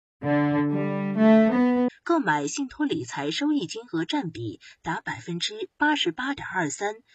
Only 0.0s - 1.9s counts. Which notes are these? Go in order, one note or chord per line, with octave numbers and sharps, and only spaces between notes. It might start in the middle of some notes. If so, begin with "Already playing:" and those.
D3
G3
A3
B3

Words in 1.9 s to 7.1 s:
购买信托理财收益金额占比达百分之八十八点二三。